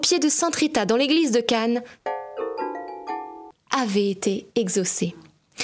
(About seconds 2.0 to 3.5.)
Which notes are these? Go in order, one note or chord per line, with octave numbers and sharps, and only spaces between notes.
G#4 C5 D5 F5 F#5 A5
E4 G4 A4 A#4 C5
D4 F4 F#4 B4 A5
F5
G#5
E4 G#4 F#5 G#5 A5 D6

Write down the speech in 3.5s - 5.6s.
avait été exaucée.